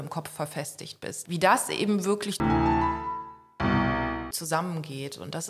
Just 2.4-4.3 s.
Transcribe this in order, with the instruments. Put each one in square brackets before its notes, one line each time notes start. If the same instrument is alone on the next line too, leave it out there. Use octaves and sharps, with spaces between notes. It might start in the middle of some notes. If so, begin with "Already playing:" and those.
Already playing: [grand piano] D2 C3 E3
G#5
A5
B5
C2 B2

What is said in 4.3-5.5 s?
zusammengeht. Und das